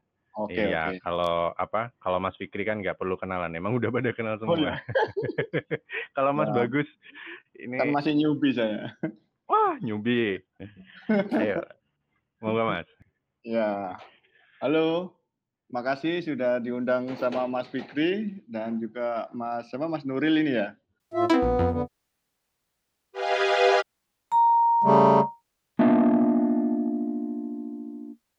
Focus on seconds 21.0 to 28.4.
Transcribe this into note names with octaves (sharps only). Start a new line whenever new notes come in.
A2 F4 E5
B3 C4 E4
A#1
F2
D3 B3
G4 B4 D#5 F5 G#5
A#5
C#3 G3 A3
A#3 B3 D4 F4 D#5 E5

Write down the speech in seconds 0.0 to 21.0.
Oke, iya, oke. kalau apa? Kalau Mas Fikri kan nggak perlu kenalan. Emang udah pada kenal semua. Oh, iya. kalau Mas ya. Bagus ini kan masih newbie saya. Wah, newbie. Ayo. Moga Mas. Ya. Halo. Makasih sudah diundang sama Mas Fikri dan juga Mas sama Mas Nuril ini ya.